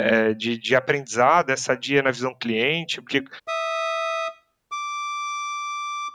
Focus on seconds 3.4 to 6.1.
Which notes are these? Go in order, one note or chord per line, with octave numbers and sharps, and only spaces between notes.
E5 D#6
D6